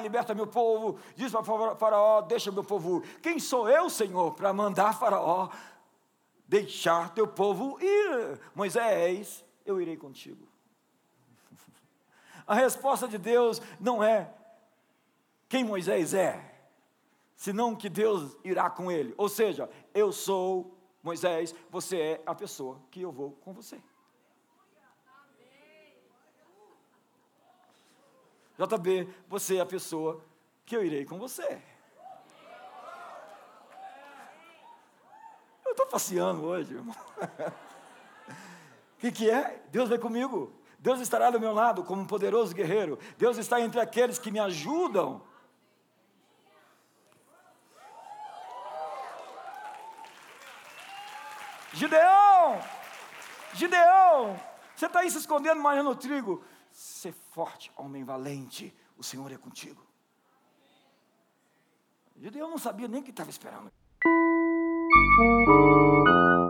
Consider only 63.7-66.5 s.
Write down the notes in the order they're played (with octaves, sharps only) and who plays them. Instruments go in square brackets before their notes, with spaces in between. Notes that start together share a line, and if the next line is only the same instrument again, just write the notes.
[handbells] E4 B6
[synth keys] G1 D6 C#7
[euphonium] A#3
[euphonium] D3 [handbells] D#4 G#4 B5
[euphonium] F2 [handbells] D#6 [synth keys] F#6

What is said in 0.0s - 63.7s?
e liberta meu povo, diz para Faraó: deixa meu povo. Quem sou eu, Senhor, para mandar Faraó deixar teu povo ir? Moisés, eu irei contigo. A resposta de Deus não é quem Moisés é, senão que Deus irá com ele. Ou seja, eu sou Moisés, você é a pessoa que eu vou com você. JB, você é a pessoa que eu irei com você. Eu estou passeando hoje, irmão. O que, que é? Deus vai comigo. Deus estará do meu lado como um poderoso guerreiro. Deus está entre aqueles que me ajudam. Gideão! Gideão! Você está aí se escondendo mais no trigo. Ser forte, homem valente. O Senhor é contigo. Gideão não sabia nem que estava esperando